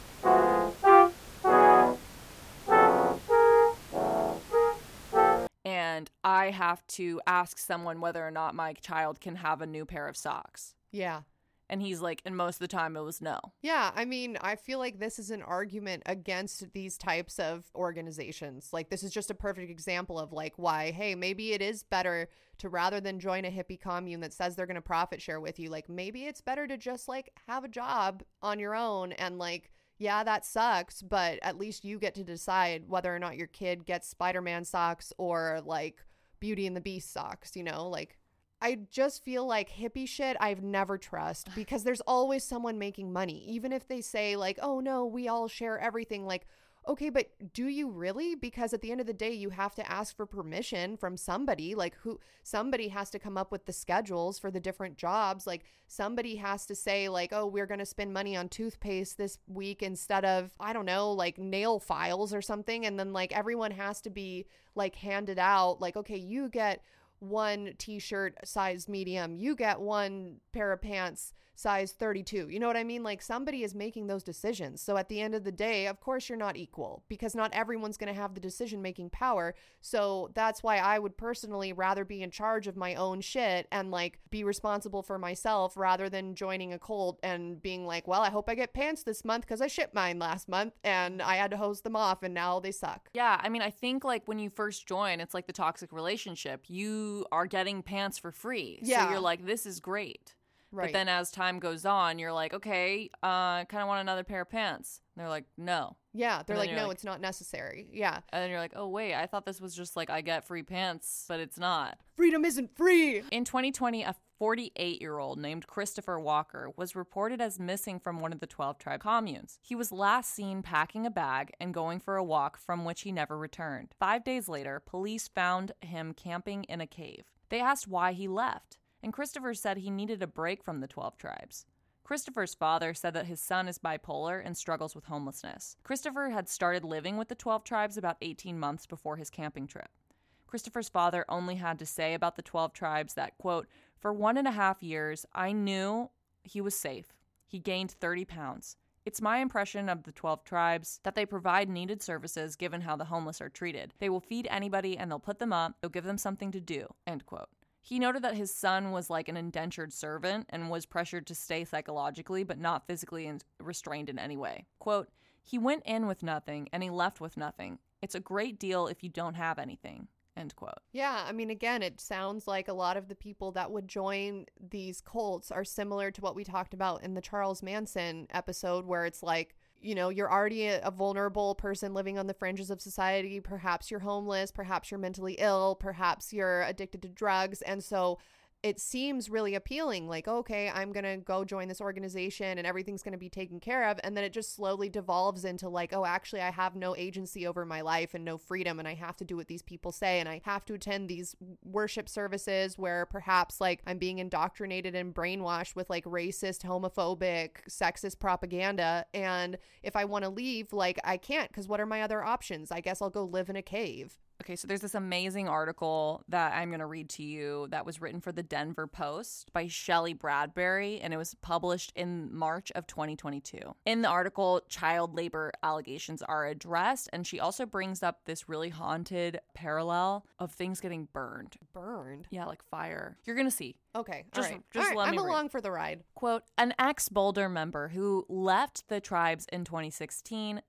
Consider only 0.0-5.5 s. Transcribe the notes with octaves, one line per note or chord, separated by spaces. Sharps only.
A2 F3 G#3 B3 E4 F#4
F4 G4
E2 B2 F#3 B3 F#4 G#4
F2 C#3 F#3 B3 G4 A4
G#4 A#4
E2 C#3 F#3 A3
G#4 A#4
A#2 F3 A#3 G4 A4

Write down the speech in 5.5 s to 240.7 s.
And I have to ask someone whether or not my child can have a new pair of socks. yeah And he's like, and most of the time it was no. Yeah, I mean, I feel like this is an argument against these types of organizations. Like, this is just a perfect example of like why, hey, maybe it is better to rather than join a hippie commune that says they're going to profit share with you, like maybe it's better to just like have a job on your own and like. Yeah, that sucks, but at least you get to decide whether or not your kid gets Spider Man socks or like Beauty and the Beast socks, you know? Like, I just feel like hippie shit I've never trust because there's always someone making money. Even if they say like, "Oh no, we all share everything." Like, okay, but do you really? Because at the end of the day, you have to ask for permission from somebody. Like who somebody has to come up with the schedules for the different jobs. Like somebody has to say like, "Oh, we're going to spend money on toothpaste this week instead of I don't know, like nail files or something." And then like everyone has to be like handed out like, "Okay, you get one t-shirt size medium you get one pair of pants size 32 you know what i mean? Like somebody is making those decisions. So at the end of the day of course you're not equal because not everyone's going to have the decision making power. So that's why i would personally rather be in charge of my own shit and like be responsible for myself rather than joining a cult and being like well i hope i get pants this month because i shipped mine last month and i had to hose them off and now they suck. Yeah, I mean, I think like when you first join, it's like the toxic relationship. You are getting pants for free. So you're like, this is great. Right. But then as time goes on, you're like, okay, uh, kind of want another pair of pants. And they're like, no. yeah they're like no like- it's not necessary yeah And then you're like, oh, wait, I thought this was just like I get free pants, but it's not. freedom isn't free In 2020, a 48 year old named Christopher Walker was reported as missing from one of the 12 tribe communes. He was last seen packing a bag and going for a walk from which he never returned. Five days later, police found him camping in a cave. They asked why he left, and Christopher said he needed a break from the 12 tribes. Christopher's father said that his son is bipolar and struggles with homelessness. Christopher had started living with the 12 tribes about 18 months before his camping trip. Christopher's father only had to say about the 12 tribes that, quote, for one and a half years, I knew he was safe. He gained 30 pounds. It's my impression of the 12 tribes that they provide needed services given how the homeless are treated. They will feed anybody and they'll put them up, they'll give them something to do, end quote. He noted that his son was like an indentured servant and was pressured to stay psychologically, but not physically restrained in any way. Quote, he went in with nothing and he left with nothing. It's a great deal if you don't have anything. End quote. Yeah, I mean, again, it sounds like a lot of the people that would join these cults are similar to what we talked about in the Charles Manson episode, where it's like, you know, you're already a, a vulnerable person living on the fringes of society. Perhaps you're homeless, perhaps you're mentally ill, perhaps you're addicted to drugs. And so it seems really appealing like okay i'm going to go join this organization and everything's going to be taken care of. And then it just slowly devolves into like oh actually i have no agency over my life and no freedom and i have to do what these people say and i have to attend these worship services where perhaps like i'm being indoctrinated and brainwashed with like racist homophobic sexist propaganda. And if i want to leave like i can't because what are my other options? I guess i'll go live in a cave Okay, so there's this amazing article that I'm going to read to you that was written for the Denver Post by Shelly Bradbury, and it was published in March of 2022. In the article, child labor allegations are addressed, and she also brings up this really haunted parallel of things getting burned. burned Yeah, like fire. You're going to see. Okay Just- all right, just all right. let i'm me read. along for the ride Quote, an ex Boulder member who left the tribes in 2016